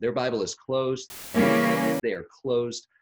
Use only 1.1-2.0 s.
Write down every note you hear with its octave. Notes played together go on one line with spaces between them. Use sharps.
C#3 E3 G3 A#3 C#4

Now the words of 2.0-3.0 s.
They are closed